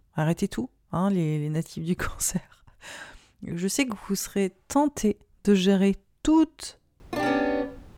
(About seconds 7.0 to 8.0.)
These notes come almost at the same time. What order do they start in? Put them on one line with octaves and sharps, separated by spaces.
F4 D4 G4 C#4 B3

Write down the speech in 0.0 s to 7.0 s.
Arrêtez tout, hein, les, les natifs du cancer. Je sais que vous serez tentés de gérer toutes